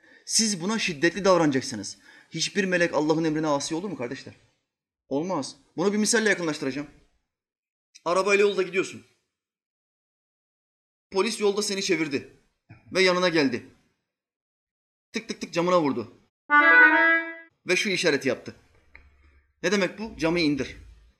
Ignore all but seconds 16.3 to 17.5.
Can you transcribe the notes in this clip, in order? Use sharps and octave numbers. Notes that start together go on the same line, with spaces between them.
D4
E4
B4
D#4
E4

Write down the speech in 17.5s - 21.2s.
ve şu işareti yaptı. Ne demek bu? Camı indir.